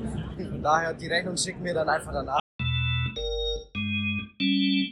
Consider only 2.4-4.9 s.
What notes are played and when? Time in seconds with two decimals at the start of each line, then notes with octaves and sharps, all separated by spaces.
2.60 E2 B2 A3
3.16 G1 A#4
3.75 G2 G#3
4.40 G3 A3 C#4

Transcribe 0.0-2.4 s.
Von daher die Rechnung schicken wir dann einfach danach.